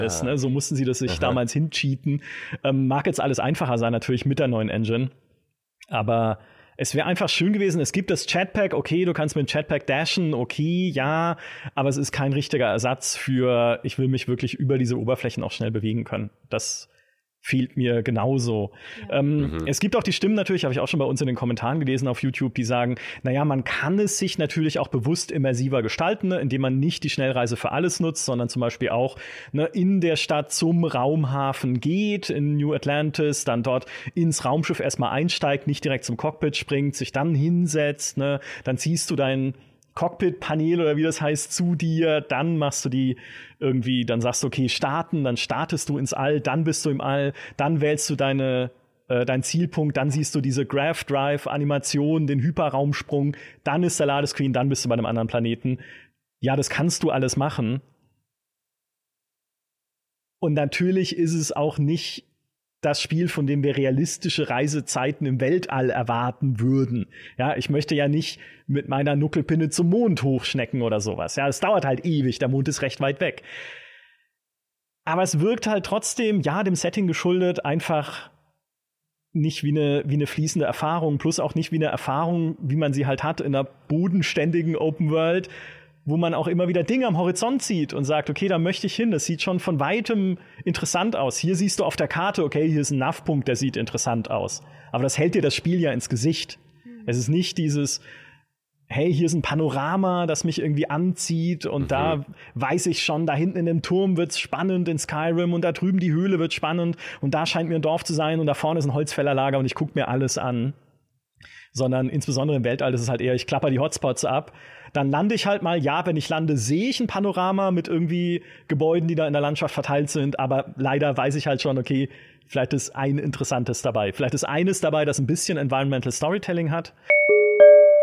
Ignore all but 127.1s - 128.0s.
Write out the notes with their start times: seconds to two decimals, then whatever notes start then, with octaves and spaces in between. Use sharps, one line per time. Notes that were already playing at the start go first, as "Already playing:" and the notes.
Already playing: D5 C#7
127.29 G#4
127.60 D5